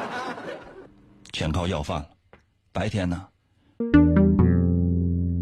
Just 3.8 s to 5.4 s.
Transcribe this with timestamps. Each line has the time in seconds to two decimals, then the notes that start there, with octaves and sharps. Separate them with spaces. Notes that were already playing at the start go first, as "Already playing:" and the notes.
Already playing: A#3
3.93 E2 D4
4.16 G3
4.39 F2 B2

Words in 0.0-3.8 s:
全靠要饭了。白天呢，